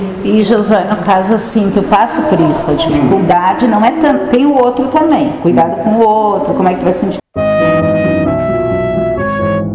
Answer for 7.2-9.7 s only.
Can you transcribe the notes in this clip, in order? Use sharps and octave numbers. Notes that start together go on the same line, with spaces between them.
G#1 D#5
F#2 E3 B3 D#4
G#1 D#5
F#2 E3 B3 D#4
B1 E5
A#2 F#3
B1
A#2 F#3
G#1 C#5
G#2 E3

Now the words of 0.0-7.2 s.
E Josué, no caso assim, que eu passo por isso, a dificuldade não é tanto, tem o outro também, cuidado com o outro, como é que tu vai se sentir